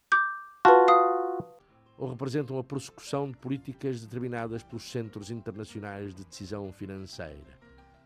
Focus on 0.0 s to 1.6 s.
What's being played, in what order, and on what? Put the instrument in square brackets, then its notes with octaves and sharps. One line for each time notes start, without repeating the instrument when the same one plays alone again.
[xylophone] D6 G6
[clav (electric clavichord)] F4 F#4 [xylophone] B4 A5
[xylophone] F5 D#6